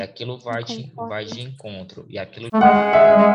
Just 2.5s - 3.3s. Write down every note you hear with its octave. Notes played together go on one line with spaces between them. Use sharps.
A3
G#3 F#5
E5
G#3